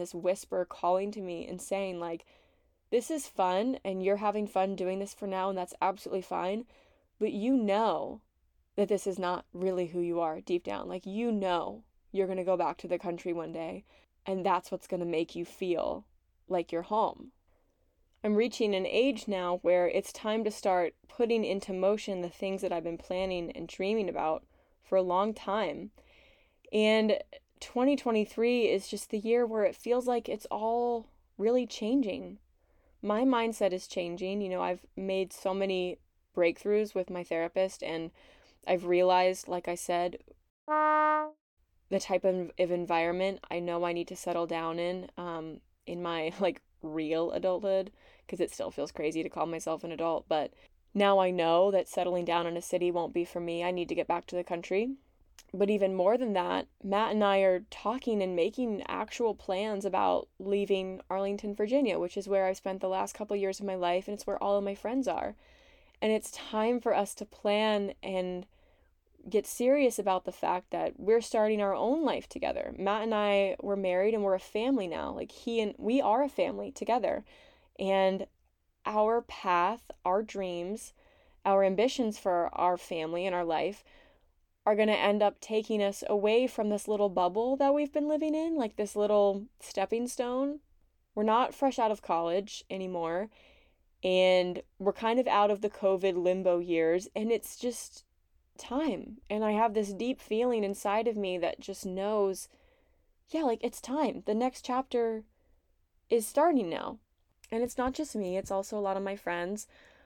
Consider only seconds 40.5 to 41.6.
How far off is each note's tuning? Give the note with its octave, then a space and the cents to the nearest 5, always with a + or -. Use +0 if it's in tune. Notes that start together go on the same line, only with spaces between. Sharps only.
D#4 -30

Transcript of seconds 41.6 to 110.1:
the type of, of environment I know I need to settle down in um, in my like real adulthood because it still feels crazy to call myself an adult. But now I know that settling down in a city won't be for me. I need to get back to the country. But even more than that, Matt and I are talking and making actual plans about leaving Arlington, Virginia, which is where I've spent the last couple years of my life and it's where all of my friends are. And it's time for us to plan and get serious about the fact that we're starting our own life together. Matt and I were married and we're a family now. Like he and we are a family together. And our path, our dreams, our ambitions for our family and our life are going to end up taking us away from this little bubble that we've been living in, like this little stepping stone. We're not fresh out of college anymore. And we're kind of out of the COVID limbo years. And it's just time. And I have this deep feeling inside of me that just knows, yeah, like it's time. The next chapter is starting now. And it's not just me, it's also a lot of my friends.